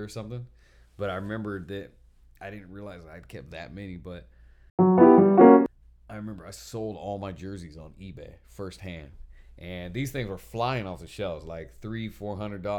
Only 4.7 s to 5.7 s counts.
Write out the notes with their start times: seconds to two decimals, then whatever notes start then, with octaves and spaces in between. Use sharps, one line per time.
4.79 F#3
4.98 B3 E4 G4
5.18 G3
5.37 A#3 C#4 F#4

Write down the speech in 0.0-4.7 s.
or something. But I remembered that I didn't realize I'd kept that many. But